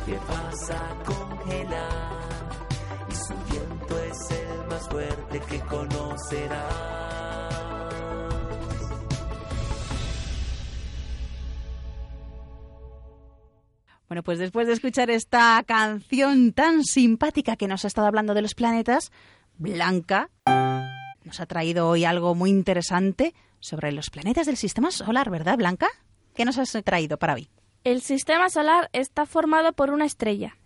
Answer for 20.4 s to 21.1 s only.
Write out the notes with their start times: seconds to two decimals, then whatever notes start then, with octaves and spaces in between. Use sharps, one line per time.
20.47 C3 G5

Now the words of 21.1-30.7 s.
nos ha traído hoy algo muy interesante sobre los planetas del sistema solar, ¿verdad, Blanca? ¿Qué nos has traído para hoy? El sistema solar está formado por una estrella,